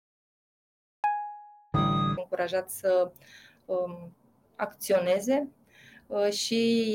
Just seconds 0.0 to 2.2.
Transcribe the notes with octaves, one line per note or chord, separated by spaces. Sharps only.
G#5
A1 D3 G3 D#6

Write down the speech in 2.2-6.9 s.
încurajat să um, acționeze uh, și